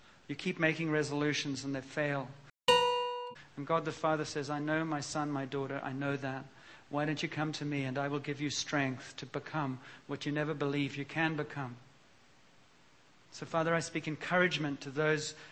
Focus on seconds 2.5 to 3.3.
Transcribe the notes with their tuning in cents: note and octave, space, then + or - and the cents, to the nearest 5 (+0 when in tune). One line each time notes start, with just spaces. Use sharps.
B4 -15 A#5 +0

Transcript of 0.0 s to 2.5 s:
You keep making resolutions and they fail.